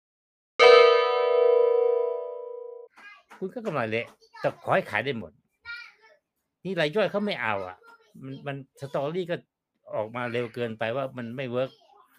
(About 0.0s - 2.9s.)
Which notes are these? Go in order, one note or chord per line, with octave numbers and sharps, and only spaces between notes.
A#4 B4 D5 E5 F#5 B5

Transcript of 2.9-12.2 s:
คุณก็กำไรเละแต่ขอให้ขายได้หมดนี่รายย่อยเขาไม่เอา อะ มันมัน story ก็ ออกมาเร็วเกินไปว่ามันไม่ work